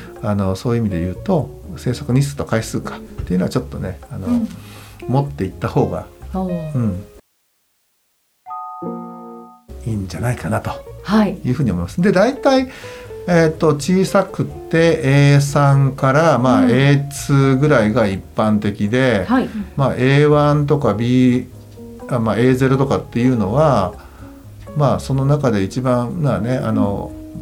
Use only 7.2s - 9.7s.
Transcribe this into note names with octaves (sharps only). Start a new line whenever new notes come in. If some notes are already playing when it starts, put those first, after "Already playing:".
F#5 A5 D#6
F3 A#3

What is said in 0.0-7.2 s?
あのそういう意味で言うと制作日数と回数かっていうのはちょっとねあの、うん。持っていった方がうん、